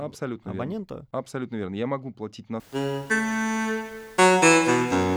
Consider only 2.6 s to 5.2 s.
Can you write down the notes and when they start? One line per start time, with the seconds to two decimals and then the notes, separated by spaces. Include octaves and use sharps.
2.74 C#3
3.10 A3
4.18 F#3
4.42 E3
4.67 B2
4.91 F#2